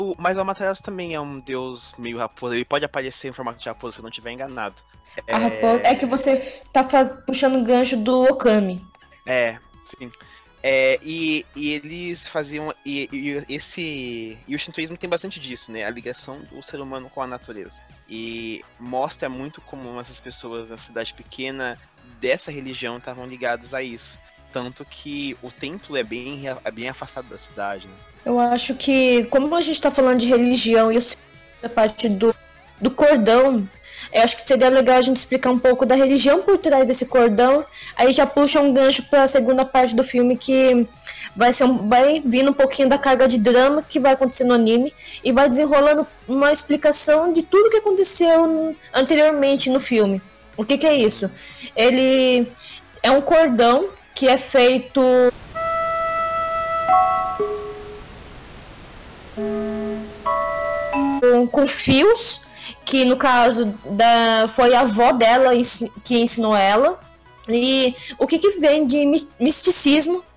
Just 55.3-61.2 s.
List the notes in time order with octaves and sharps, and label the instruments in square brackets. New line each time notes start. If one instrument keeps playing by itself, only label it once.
[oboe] E5
[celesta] F#5 C#6
G#4
[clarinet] A3 [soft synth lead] G#4
[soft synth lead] D5 [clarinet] E5 [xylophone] B5 C#6
[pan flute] C#4 [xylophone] G#5 B5 E7